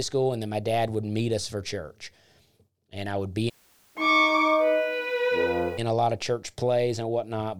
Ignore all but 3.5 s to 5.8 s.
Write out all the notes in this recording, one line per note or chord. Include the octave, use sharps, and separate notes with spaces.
D#4 C#6 D6
B4
F2